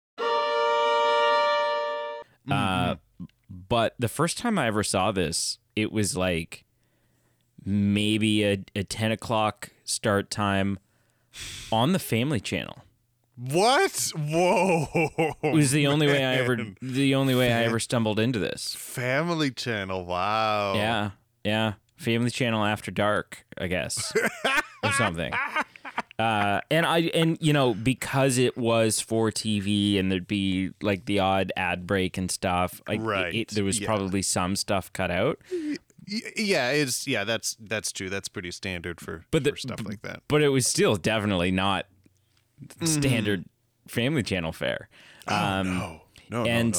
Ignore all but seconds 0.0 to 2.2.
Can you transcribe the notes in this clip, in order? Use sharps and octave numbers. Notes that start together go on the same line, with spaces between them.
A#4 D5